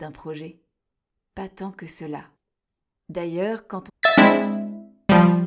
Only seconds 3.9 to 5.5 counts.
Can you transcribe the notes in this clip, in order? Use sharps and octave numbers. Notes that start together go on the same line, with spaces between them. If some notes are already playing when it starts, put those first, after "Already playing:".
E5 A6 B6
G#3 C4 D4 E4 E5
F3 G3